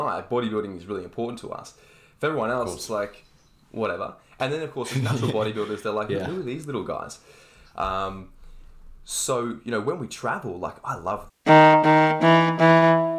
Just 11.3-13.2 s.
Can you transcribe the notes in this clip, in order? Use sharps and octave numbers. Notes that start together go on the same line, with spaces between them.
D#3
D#3
E3
E3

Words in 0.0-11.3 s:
I, bodybuilding is really important to us. For everyone else, it's like whatever. And then of course, the natural bodybuilders, they're like, yeah. who are these little guys? Um, so you know, when we travel, like I love